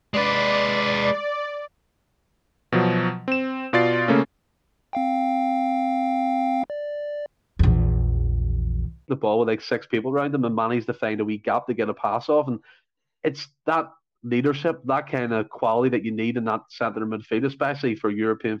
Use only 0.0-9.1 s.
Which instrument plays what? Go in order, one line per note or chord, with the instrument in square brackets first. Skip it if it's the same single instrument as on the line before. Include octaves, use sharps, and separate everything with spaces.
[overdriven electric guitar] G#3 B4 [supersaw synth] D5
[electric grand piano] B2 F3 F#3
C4 E7
B2 F4 D5 A6 C7
C#3 A3 A#3 C#4
[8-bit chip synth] C4 F5 G5
D5
[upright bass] A#1 E2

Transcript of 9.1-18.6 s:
the ball with like six people around him and manage to find a wee gap to get a pass off. And it's that leadership, that kind of quality that you need in that centre midfield, especially for European